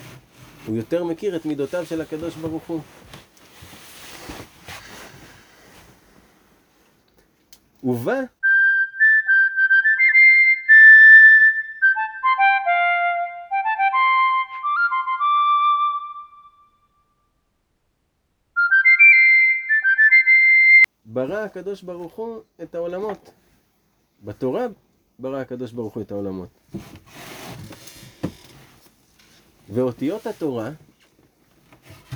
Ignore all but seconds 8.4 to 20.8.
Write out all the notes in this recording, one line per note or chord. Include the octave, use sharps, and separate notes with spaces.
G6
A6
G6
G6
G6
A6
C7
A6
C7
A6
G6
A5
C6
G5
F5
G5
A5
G5
C6
D6
F6
C6
C6
D6
F6
G6
C7
D7
C7
A6
G6
A6
C7
C7